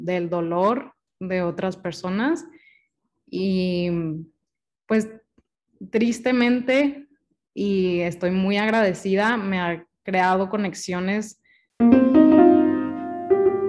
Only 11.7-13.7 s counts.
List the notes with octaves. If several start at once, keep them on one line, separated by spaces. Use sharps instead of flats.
A#3
C4
D#4
D#4
F4
G4
G4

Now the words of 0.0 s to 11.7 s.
del dolor de otras personas y pues tristemente y estoy muy agradecida, me ha creado conexiones